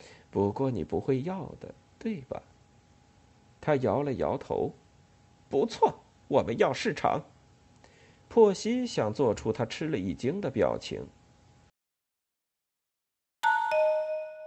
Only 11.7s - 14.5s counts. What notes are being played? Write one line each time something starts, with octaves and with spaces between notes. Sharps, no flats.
A5 A#5 F#6
D#5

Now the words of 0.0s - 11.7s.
不过你不会要的，对吧？”他摇了摇头，不错，我们要市场。珀西想做出他吃了一惊的表情。